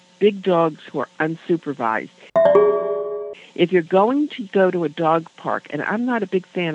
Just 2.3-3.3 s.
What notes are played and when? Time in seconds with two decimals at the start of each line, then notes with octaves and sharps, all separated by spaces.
2.36 E5
2.45 D5
2.55 G#4